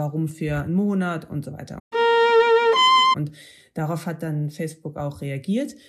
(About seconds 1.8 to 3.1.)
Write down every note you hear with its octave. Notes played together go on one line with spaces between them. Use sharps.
A#4
C6